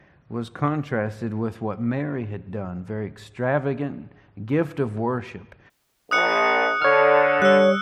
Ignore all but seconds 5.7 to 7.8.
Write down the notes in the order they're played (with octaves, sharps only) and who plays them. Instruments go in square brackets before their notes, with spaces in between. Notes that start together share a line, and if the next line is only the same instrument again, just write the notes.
[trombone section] A#1 [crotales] D#6 F#6 C#7
[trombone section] D3 [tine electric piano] C#5 F6
[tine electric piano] G3 [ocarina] C#5 [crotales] E6 F#6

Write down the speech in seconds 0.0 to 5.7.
was contrasted with what Mary had done very extravagant gift of worship.